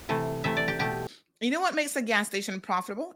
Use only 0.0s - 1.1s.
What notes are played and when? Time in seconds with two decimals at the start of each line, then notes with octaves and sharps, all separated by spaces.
0.09 C3 E3 A3
0.44 C3 E3 A3 E5
0.57 D5
0.68 G4
0.79 B2 A3 G4